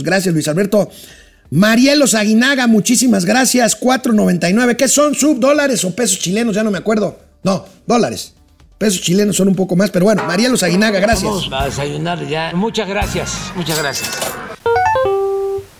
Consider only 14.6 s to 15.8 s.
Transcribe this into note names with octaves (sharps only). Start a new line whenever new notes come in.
A#4
F#5
A5
C5
G4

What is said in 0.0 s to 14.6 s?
Gracias, Luis Alberto. Marielos Aguinaga, muchísimas gracias. 4.99. ¿Qué son? ¿Sub dólares o pesos chilenos? Ya no me acuerdo. No, dólares. Pesos chilenos son un poco más, pero bueno, Marielos Aguinaga, gracias. Vamos a desayunar ya. Muchas gracias, muchas gracias.